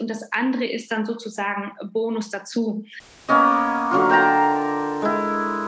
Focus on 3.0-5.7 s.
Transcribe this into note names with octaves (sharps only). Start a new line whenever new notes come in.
A#3 B3 C#4 D#5
D3 F#3 F4
A#4 G5 A5 A#5
G#3 E4